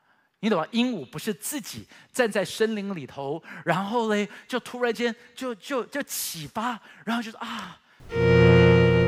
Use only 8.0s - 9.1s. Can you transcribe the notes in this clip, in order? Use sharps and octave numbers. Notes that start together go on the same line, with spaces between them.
F2 B2 A#4